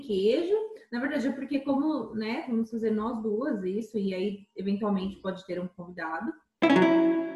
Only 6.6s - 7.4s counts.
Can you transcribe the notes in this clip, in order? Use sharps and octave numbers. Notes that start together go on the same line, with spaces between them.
E4
C#4
F#3
E4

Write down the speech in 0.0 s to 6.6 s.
queijo. Na verdade, é porque como, né, vamos fazer nós duas isso, e aí, eventualmente, pode ter um convidado.